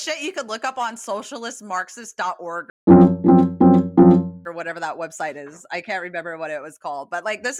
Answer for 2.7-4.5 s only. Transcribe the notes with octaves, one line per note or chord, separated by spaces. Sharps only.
F#2 F3 C4
F#2 F3 C4
F#2 F3 C4
F#2 F3 C4